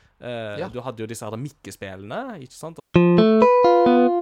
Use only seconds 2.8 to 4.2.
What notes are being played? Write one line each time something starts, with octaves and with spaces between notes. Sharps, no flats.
F3
A3
B4
F4
B3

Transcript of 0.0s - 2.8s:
Uh, Ja. Du hadde jo disse her Mikke-spillene, ikke sant?